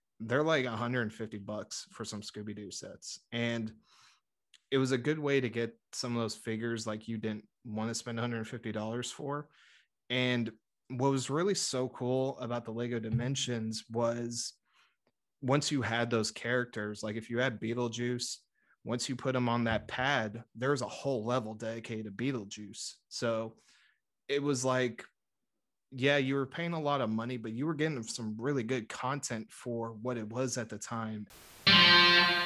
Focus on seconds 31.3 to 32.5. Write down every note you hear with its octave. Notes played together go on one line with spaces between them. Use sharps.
G3
F3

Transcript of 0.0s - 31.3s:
they're like 150 bucks for some Scooby Doo sets, and it was a good way to get some of those figures like you didn't want to spend $150 for. And what was really so cool about the Lego Dimensions was once you had those characters, like if you had Beetlejuice, once you put them on that pad, there's a whole level dedicated to Beetlejuice. So it was like, yeah, you were paying a lot of money, but you were getting some really good content for what it was at the time.